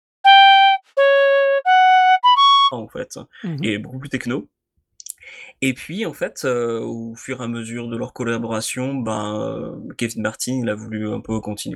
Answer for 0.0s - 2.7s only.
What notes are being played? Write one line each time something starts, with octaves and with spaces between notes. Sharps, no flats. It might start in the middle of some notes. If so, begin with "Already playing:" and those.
G5
C#5
F#5
B5
C#6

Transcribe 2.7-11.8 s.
en fait, mmh et beaucoup plus techno. Et puis, en fait, euh, au fur et à mesure de leur collaboration, ben, euh, Kevin Martin, il a voulu un peu continuer,